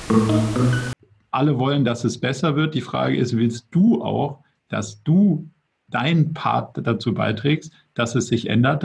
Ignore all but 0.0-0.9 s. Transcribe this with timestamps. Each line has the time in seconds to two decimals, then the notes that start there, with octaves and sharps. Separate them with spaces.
0.10 A2
0.29 D#4
0.56 B2
0.73 F#6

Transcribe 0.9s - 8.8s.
alle wollen, dass es besser wird. Die Frage ist, willst du auch, dass du deinen Part dazu beiträgst, dass es sich ändert.